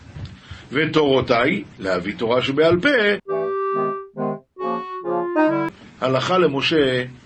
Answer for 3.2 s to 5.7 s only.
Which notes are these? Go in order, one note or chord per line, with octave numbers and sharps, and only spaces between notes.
G2 E3 A3 G4
C3 D#3 G#3 B3
C3 D#3 G#3 B3
C#3 F3 A#3 F#4
C#3 F3 A#3 F4
D#4
D3 G3 E4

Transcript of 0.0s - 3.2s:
ותורותיי, להביא תורה שבעל פה,